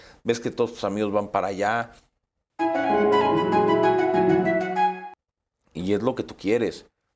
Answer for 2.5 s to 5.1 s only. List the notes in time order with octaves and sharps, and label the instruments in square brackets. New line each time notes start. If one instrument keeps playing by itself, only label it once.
[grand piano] E4 [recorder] G#5
[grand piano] C#4 [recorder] F#5
[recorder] G#5
[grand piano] G#3
[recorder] F#5
[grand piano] G#3
[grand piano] C#4 [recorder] B5
[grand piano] G#3 [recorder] G#5
[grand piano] E3
[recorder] B5
[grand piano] F#3
[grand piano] G#3 [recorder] G#5
[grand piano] E4 [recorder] B5
[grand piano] F#4 [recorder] G#5
[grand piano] E4 [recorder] F#5
[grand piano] F#3 [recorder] G#5
[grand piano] E3 [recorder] F#5
[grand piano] F#3
[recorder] E5
F#5
G#5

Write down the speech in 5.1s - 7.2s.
y es lo que tú quieres.